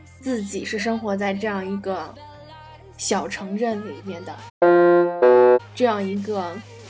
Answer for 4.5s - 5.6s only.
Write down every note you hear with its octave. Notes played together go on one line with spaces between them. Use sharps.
F3
B2